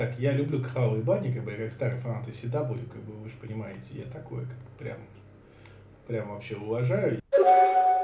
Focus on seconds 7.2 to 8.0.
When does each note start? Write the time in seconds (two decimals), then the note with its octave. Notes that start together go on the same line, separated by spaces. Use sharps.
7.33 C#5
7.39 G4
7.44 F#5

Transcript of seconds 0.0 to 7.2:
так, я люблю кровавые бани, как бы, я как старый фанат CW, как бы, вы же понимаете, я такой, как бы, прям прям вообще уважаю,